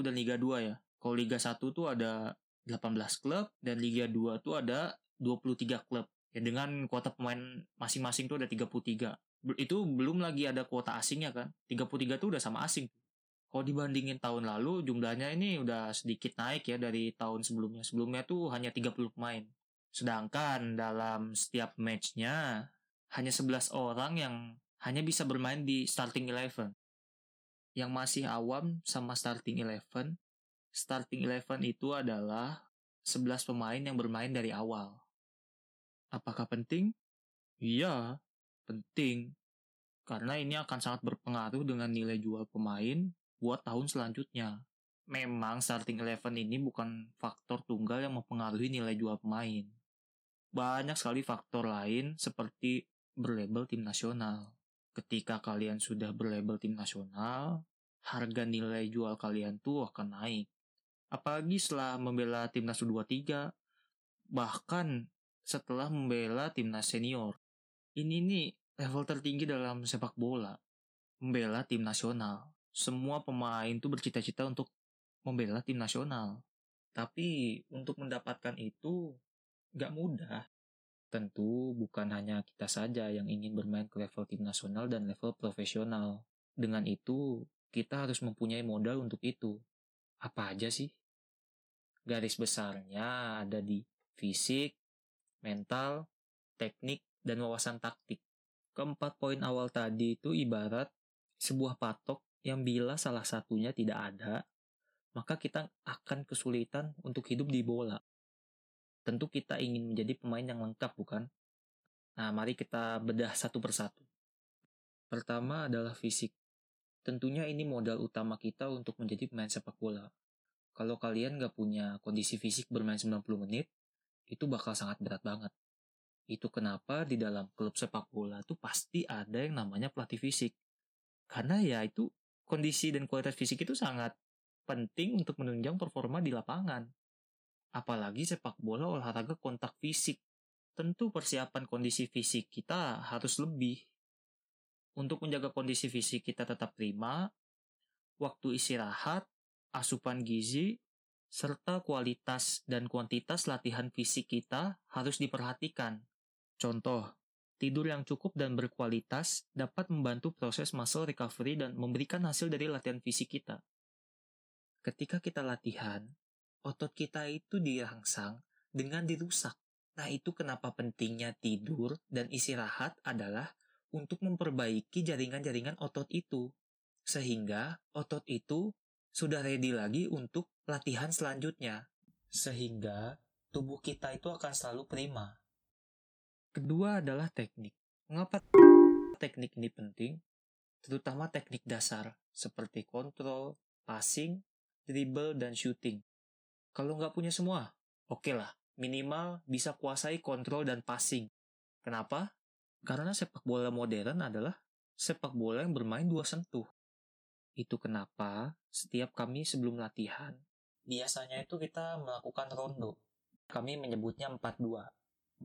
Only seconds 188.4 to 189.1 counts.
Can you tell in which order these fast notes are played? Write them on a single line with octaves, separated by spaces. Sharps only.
G4 F4 D4